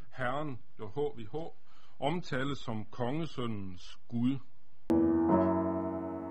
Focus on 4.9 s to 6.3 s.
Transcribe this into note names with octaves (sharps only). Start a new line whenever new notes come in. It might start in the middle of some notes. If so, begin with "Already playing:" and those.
Already playing: F#1 E2 E3
F#2 F#3 E4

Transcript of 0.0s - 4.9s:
Herren, JHVH, omtales som kongesønnens Gud.